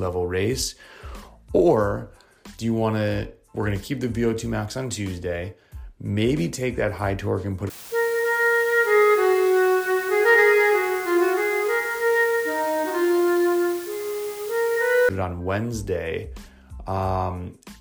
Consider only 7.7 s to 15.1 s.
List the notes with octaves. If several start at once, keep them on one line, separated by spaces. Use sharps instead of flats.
A#4
A#4
G#4
F#4
G#4
A#4
G#4
F#4
F4
F#4
G#4
A#4
A#4
A#4
D#4
F#4
F4
G#4
A#4
B4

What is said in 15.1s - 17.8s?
it on Wednesday? Um,